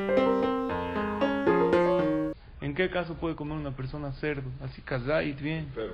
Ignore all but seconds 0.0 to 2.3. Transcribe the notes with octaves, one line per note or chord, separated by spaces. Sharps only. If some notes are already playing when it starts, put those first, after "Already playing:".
Already playing: G3
C5
C4
A#4
C4
F2
G#3
C#4
F3 G#4
A#4
F3 C5
C#5
D#3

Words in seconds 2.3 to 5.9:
¿En qué caso puede comer una persona cerdo? Así, kazait, bien.